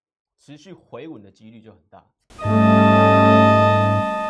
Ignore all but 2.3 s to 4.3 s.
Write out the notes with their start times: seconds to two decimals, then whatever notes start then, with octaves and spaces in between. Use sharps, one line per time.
2.45 G#2 G3 A3 C#4 D#5 A5